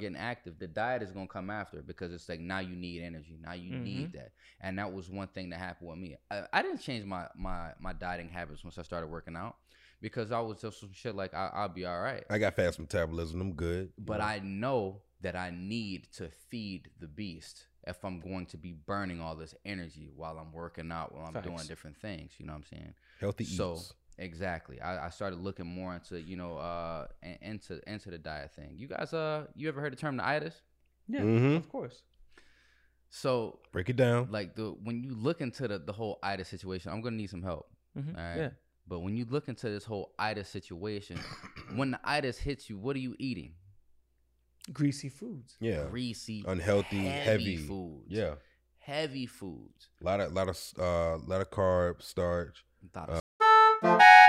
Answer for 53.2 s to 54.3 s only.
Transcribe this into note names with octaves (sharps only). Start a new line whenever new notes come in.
A4
F3 A3
F#5 G#5 A#5